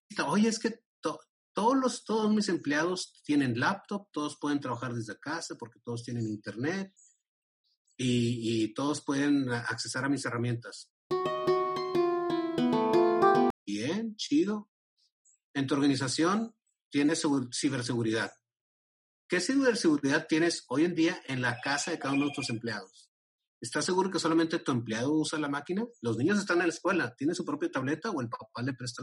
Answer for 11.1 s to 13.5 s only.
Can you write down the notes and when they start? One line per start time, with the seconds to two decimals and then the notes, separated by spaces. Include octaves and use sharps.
11.11 F#4
11.26 D#5
11.47 F#4
11.76 C6
11.95 F4
12.30 E4
12.58 B3
12.73 A3
12.93 F4
13.22 G4
13.35 B3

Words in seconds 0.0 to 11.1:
oye, es que todos, los, todos mis empleados tienen laptop, todos pueden trabajar desde casa porque todos tienen internet, y, todos pueden accesar a mis herramientas.